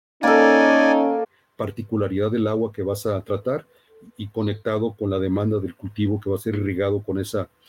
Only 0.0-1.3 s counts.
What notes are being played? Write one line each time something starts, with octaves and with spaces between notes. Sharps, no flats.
A#3 C#4 D#4 A4 D5 G#5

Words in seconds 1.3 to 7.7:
particularidad del agua que vas a tratar y conectado con la demanda del cultivo que va a ser irrigado con esa,